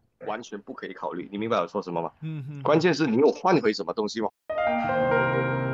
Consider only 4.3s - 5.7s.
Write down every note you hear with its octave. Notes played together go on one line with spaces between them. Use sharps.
D#5
F5
A#3 G5
D#3
C5
C2
A#4
C3
C3 A#4
C3